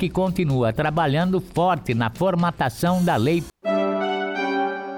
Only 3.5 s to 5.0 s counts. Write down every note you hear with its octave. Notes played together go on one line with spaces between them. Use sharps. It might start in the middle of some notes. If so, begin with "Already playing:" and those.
G3 D4 E5
F#5
G3 C#4 G5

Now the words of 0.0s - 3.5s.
que continua trabalhando forte na formatação da Lei